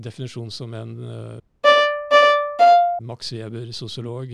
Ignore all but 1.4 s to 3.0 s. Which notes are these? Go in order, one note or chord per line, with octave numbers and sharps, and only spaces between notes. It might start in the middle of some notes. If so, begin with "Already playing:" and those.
D5
D5
F5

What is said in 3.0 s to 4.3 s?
Max Weber, sosiolog,